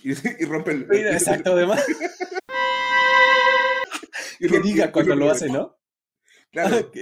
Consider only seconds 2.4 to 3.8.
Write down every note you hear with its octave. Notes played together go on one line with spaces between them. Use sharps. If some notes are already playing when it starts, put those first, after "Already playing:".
C5 B5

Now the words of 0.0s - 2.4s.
Y, rompe el. Exacto, además.